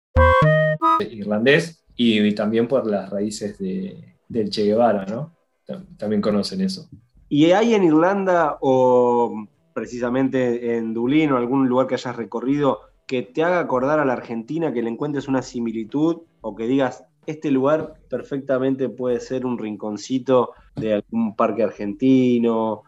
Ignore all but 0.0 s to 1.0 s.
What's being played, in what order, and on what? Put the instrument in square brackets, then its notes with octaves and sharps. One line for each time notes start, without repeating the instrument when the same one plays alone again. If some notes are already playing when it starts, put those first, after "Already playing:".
[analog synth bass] E2 [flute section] C5 B5 C#6
[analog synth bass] D#3 [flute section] D#5
[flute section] E4 D#6